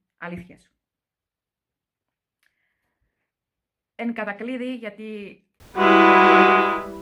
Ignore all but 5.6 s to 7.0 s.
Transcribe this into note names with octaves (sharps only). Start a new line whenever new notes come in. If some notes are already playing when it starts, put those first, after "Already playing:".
G3 G#3 E4 F#4 B4